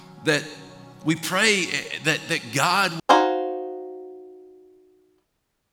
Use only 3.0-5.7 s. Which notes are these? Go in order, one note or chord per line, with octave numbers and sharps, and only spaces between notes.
D#4 F#4 C5 F5 G#5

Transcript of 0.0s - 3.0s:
that we pray that, that God